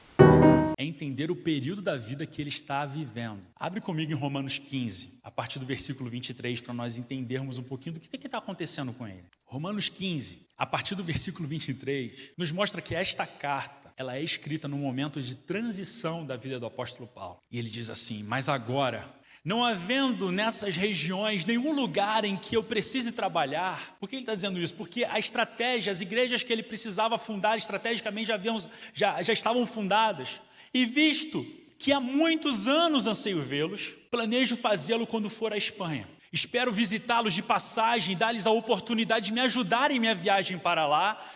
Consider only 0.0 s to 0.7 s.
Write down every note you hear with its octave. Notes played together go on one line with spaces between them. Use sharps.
E1 D#2 D#3 G3 B3 F#4
D#4